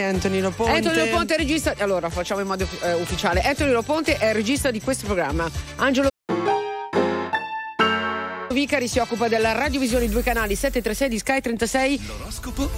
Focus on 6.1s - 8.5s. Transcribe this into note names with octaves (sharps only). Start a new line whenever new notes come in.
A2 F3
G#4 G5 A#5
F#2 F3 G#3 C4
A5 A6
F#2 A3 E6 G6 C#7 F7